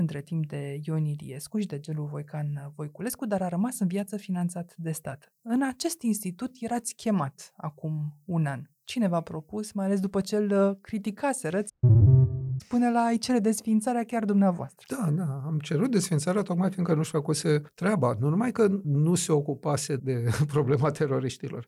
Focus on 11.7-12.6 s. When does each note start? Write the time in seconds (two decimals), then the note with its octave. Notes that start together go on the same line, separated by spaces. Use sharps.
11.83 B2
11.89 A2
11.95 A#2
12.01 G2
12.06 C3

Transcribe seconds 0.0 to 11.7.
între timp de Ion Iliescu și de Gelu Voican Voiculescu, dar a rămas în viață finanțat de stat. În acest institut erați chemat acum un an. Cine v-a propus, mai ales după ce îl uh, criticaseră,